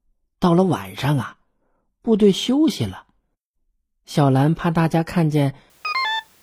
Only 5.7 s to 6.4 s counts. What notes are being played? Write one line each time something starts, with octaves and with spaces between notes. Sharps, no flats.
D#6
C6
A5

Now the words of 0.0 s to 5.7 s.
到了晚上啊，部队休息了，小兰怕大家看见